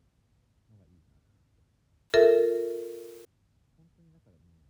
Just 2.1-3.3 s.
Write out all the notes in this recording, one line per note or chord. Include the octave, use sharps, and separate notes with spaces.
F4 A4 A#4 E5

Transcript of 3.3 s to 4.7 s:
本当にだからね